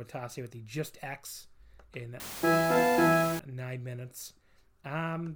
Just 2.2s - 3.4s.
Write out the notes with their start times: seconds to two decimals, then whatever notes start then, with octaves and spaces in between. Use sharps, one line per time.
2.43 E3 E5 G#5
2.70 B3 F5 A5
2.97 E3 E5 G#5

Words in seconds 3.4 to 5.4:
nine minutes. Um,